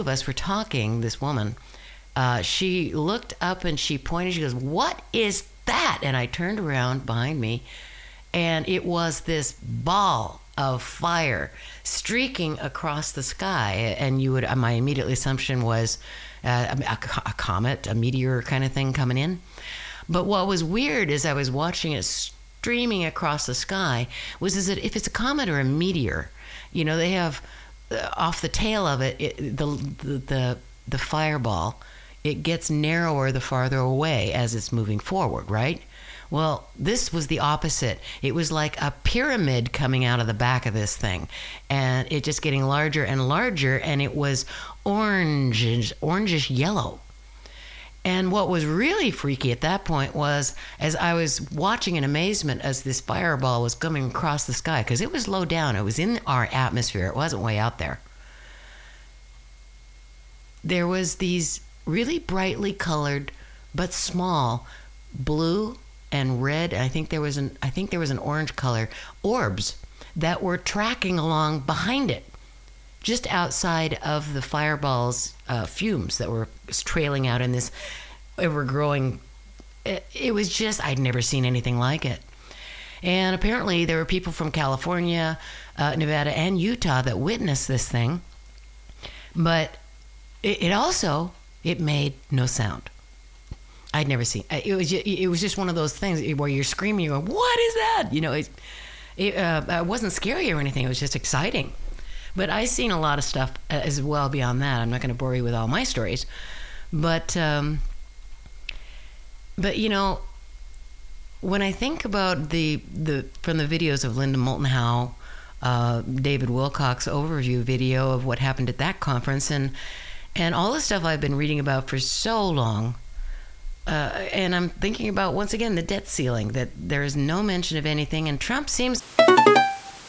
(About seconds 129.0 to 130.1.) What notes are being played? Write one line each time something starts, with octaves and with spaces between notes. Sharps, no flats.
E5
F#4
A5
G#4
G5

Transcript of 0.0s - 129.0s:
of us were talking, this woman, uh, she looked up and she pointed. She goes, "What is that?" And I turned around behind me, and it was this ball of fire streaking across the sky. And you would, my immediate assumption was uh, a, a, comet, a meteor kind of thing coming in. But what was weird is I was watching it streaming across the sky was is that if it's a comet or a meteor, you know, they have uh, off the tail of it, it the, the, the, the fireball, it gets narrower the farther away as it's moving forward, right? Well, this was the opposite. It was like a pyramid coming out of the back of this thing, and it just getting larger and larger, and it was orange, orangish yellow. And what was really freaky at that point was as I was watching in amazement as this fireball was coming across the sky, because it was low down, it was in our atmosphere, it wasn't way out there. There was these really brightly colored but small blue and red. and I think there was an I think there was an orange color orbs that were tracking along behind it, just outside of the fireball's uh, fumes that were trailing out in this ever growing. It, it was just I'd never seen anything like it. And apparently, there were people from California, uh, Nevada, and Utah that witnessed this thing. But it, it also it made no sound. I'd never seen. It was it was just one of those things where you're screaming, you're going, "What is that?" You know, it, it, uh, it wasn't scary or anything. It was just exciting. But I've seen a lot of stuff as well beyond that. I'm not going to bore you with all my stories, but um, but you know, when I think about the the from the videos of Linda Moulton Howe, uh, David Wilcock overview video of what happened at that conference, and and all the stuff I've been reading about for so long uh, and I'm thinking about once again the debt ceiling, that there is no mention of anything. And Trump seems